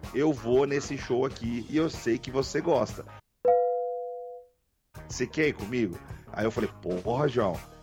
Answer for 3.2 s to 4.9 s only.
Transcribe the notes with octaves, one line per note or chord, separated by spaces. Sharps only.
B4 F5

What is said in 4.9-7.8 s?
Você quer ir comigo? Aí eu falei: Porra, João,